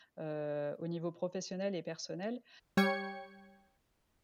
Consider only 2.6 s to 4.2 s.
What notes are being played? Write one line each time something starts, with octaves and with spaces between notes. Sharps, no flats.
G3 C#5 G5 G#6 C#7